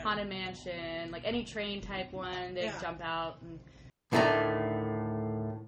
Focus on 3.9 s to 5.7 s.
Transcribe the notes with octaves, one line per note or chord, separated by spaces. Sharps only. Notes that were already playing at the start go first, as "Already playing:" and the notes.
D2 A2 D#3 A3 D4 A#5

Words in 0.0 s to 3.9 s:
Haunted Mansion, like any train type one, they Yeah. jump out and